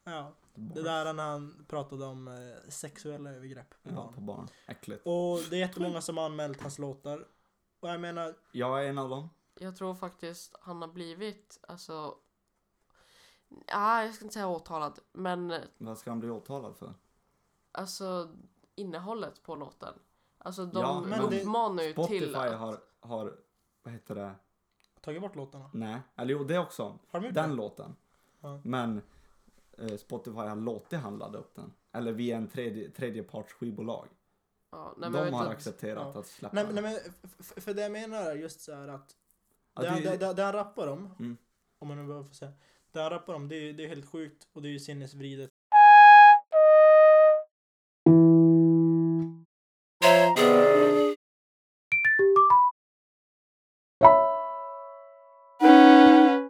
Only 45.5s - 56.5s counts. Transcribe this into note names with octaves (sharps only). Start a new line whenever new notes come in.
G#5
D#5
E3
F3 C5 C#5 E5 A#5
C3 D#3 B3 G#4 D5
D4
D7
A6
G4
D6
B5
C#5 E5 B5
C#4 D#4 B4 F#5